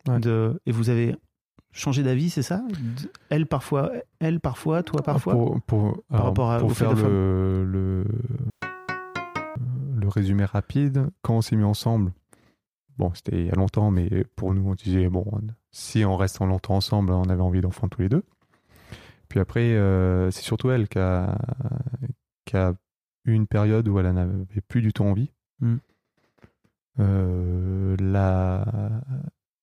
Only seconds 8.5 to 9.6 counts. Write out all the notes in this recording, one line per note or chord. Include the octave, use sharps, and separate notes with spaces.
F#4
F#4
F4
D#4